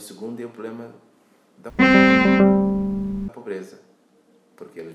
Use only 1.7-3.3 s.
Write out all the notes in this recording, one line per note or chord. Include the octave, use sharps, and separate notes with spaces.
G3 C4
G3
A3
G3
G3